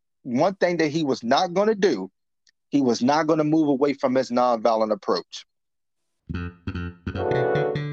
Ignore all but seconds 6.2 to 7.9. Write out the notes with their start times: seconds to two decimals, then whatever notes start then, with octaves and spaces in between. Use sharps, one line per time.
6.29 E2
6.34 F2
6.67 F#2
6.74 F2
7.07 F2
7.15 F#2 C#3 E3 A3 D4 F#4
7.31 B2
7.34 C3
7.55 D3
7.75 D3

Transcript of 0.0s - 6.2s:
one thing that he was not going to do, he was not going to move away from his nonviolent approach